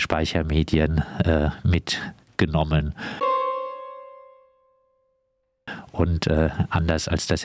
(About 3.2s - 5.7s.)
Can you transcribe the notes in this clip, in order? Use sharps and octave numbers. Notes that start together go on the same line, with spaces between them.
C5 C#5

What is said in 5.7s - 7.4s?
Und äh, anders als das